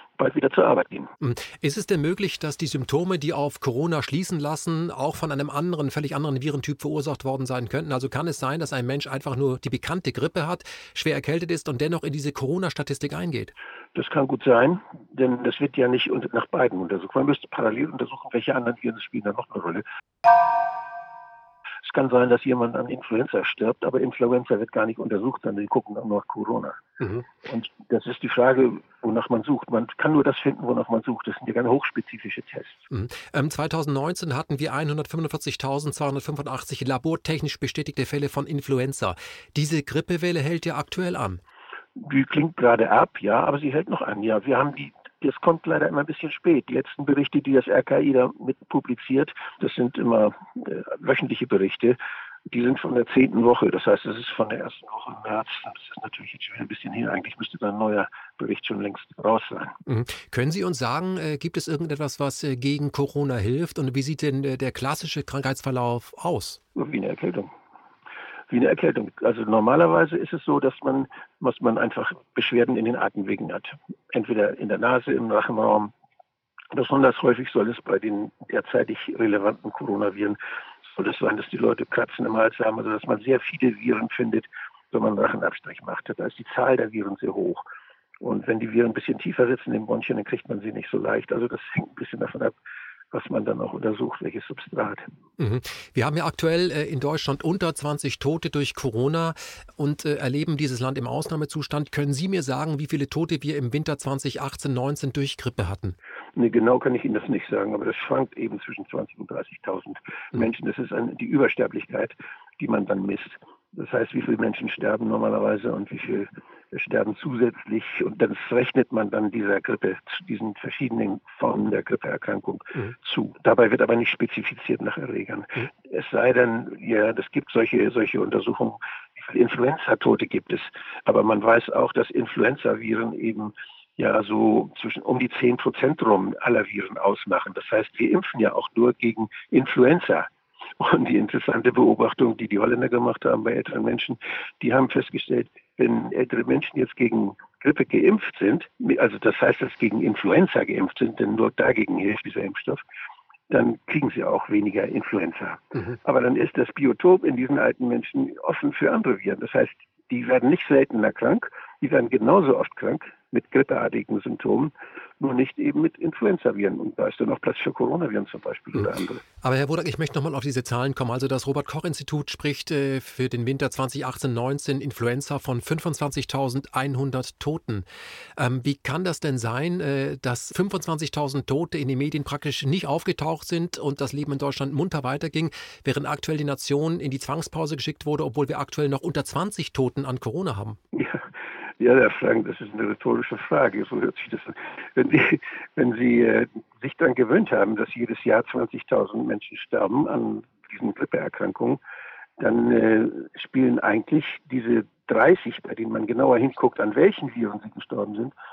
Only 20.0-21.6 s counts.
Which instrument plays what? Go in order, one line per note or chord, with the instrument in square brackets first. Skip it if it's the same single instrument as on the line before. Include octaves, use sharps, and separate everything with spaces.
[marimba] F5 F#5 A#5 B5 D6 G6